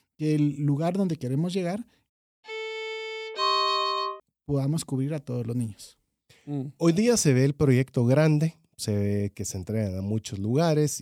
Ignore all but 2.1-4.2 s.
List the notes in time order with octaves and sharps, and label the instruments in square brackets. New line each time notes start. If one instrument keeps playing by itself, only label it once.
[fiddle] A4
[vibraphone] G4 C6 C#6 [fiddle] D#5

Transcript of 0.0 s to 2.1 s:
que el lugar donde queremos llegar